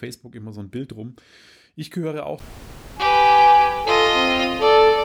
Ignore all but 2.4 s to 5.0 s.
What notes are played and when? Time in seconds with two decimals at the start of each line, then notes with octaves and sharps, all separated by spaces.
2.99 G4 B4 G#5
3.86 F4 A4 D#5
4.15 C4
4.61 A4 D5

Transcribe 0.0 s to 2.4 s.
Facebook immer so ein Bild rum. Ich gehöre auch